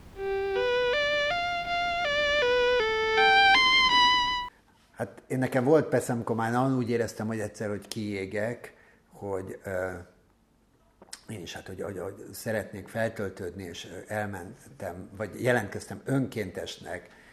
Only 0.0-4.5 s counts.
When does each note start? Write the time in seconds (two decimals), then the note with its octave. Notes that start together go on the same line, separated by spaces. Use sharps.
0.18 G4
0.55 B4
0.93 D5
1.30 F5
1.68 F5
2.05 D5
2.43 B4
2.80 A4
3.18 G5
3.55 C6
3.92 B5